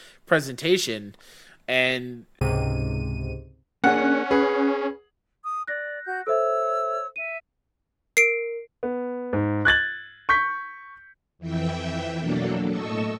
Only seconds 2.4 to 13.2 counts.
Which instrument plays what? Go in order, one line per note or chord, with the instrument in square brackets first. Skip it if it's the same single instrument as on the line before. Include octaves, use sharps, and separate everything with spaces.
[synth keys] C#2 G#2 C3 D#7
[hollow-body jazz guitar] A#3 D4 G#4 [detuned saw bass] C#4 [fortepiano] F#5
[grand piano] G#4 [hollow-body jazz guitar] B4
[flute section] D#6
[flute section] D5 [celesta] F#6 A#6
[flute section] F#4 G6
[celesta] A4 C5 E5 [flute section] C#5 E6
[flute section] E5 [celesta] D#7
[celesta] A#4 [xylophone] C7 D7
[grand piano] B3
G#2
F#6 G#6 A6 F#7
C#6 G6 B6
[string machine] F2 E3 E5 G5
B2 F#3 A#3 D4 A4
A2 A4 D#5 C#6 E6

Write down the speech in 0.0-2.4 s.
presentation, and